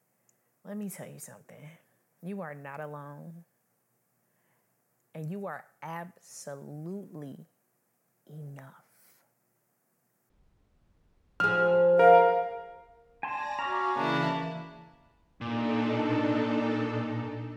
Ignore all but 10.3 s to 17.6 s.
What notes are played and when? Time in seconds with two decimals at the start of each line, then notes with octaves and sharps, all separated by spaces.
11.40 F3 G#4 F6
11.99 A#4 F5
13.23 D5 G#5 A5 C6 A#6
13.59 C#4 F#4 F5 A#5 D6
13.96 C#3 E3 A#3 D4 E4 F#6
15.41 A#2 D4 D#4 A4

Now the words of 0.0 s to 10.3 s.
let me tell you something you are not alone. And you are absolutely enough.